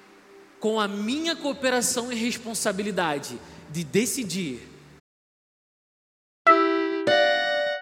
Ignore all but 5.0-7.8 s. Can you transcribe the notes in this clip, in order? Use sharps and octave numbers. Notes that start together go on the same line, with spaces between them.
E4 G4 E5
D5 F5 F#5 A#6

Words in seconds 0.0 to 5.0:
com a minha cooperação e responsabilidade de decidir